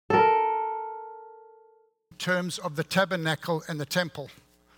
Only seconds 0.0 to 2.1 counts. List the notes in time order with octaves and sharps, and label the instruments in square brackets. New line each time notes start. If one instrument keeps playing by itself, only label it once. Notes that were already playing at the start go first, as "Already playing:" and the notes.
[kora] A4 A#4